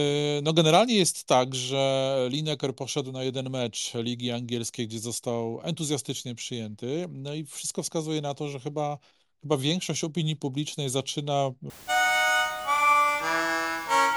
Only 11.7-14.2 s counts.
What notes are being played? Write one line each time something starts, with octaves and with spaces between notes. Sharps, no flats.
D#4 F#5
D4 D6
E3
C#4 A#4